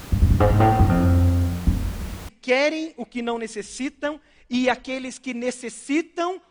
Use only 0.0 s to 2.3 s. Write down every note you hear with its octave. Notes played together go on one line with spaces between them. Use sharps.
G2
F#2
G2
G#2
G#2
A2
F#2
F2
F#2